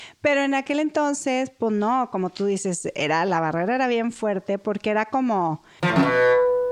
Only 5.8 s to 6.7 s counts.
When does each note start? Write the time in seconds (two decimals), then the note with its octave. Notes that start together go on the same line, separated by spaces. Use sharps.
5.83 F3
5.89 A2
5.96 F2
6.03 B2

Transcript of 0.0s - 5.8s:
Pero en aquel entonces, pues no, como tú dices, era, la barrera era bien fuerte porque era como,